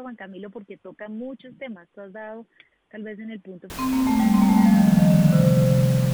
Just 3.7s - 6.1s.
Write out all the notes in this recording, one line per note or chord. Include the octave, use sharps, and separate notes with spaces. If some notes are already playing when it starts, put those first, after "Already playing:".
C4
A#3
A3
G3
C4
A#3
A3
G3
F3
D#3
F3
D#3
D3
D3
C3
C3